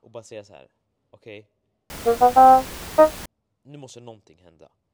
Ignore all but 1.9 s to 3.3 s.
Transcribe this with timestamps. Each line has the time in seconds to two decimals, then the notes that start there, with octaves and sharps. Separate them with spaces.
2.06 A#3
2.21 B3
2.36 C4
2.98 D#4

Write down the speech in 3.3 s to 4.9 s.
Nu måste någonting hända.